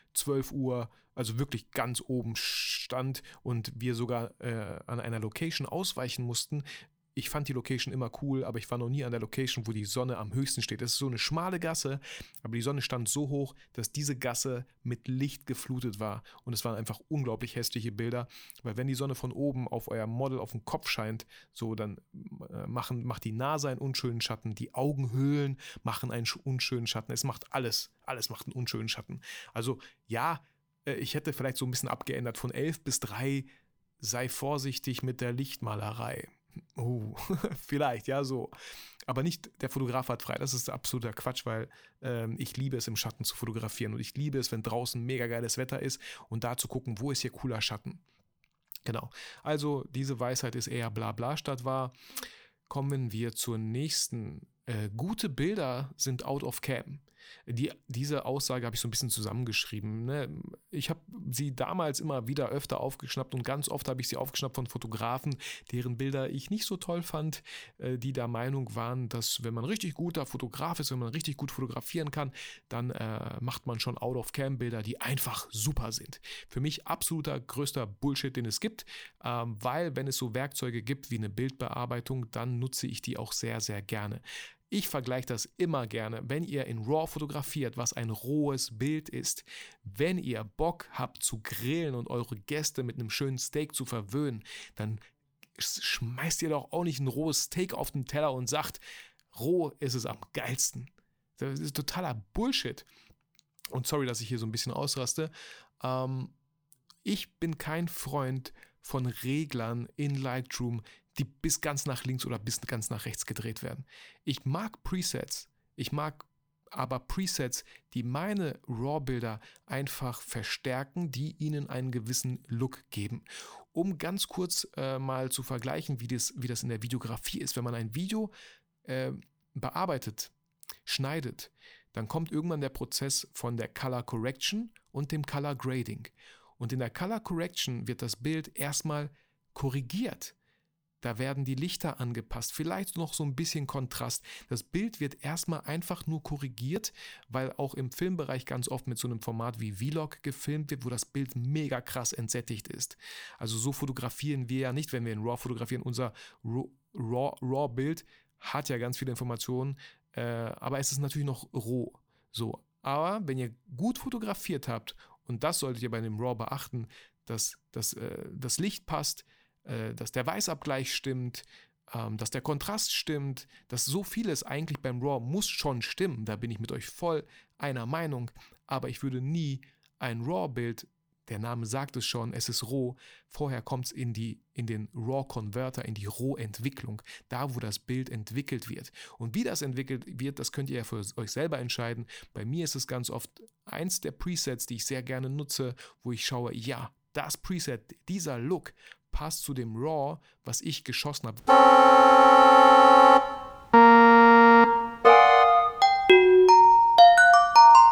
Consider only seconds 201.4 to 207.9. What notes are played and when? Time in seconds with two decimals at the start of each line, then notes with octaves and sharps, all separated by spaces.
201.48 C4 C#4 A4
203.74 A#3
205.05 A#4 B4 D5 F5 F#5 G#5 C6 D#6
205.82 G5
206.10 F#4
206.49 A#5
206.98 F5
207.18 F#6
207.34 D6
207.56 A#5
207.75 C6